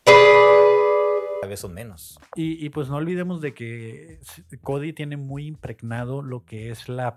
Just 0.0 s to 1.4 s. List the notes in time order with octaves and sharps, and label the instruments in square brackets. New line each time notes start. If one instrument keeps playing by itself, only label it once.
[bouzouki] G#4 B4 D5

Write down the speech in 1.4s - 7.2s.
vez son menos. Y, y pues no olvidemos de que Cody tiene muy impregnado lo que es la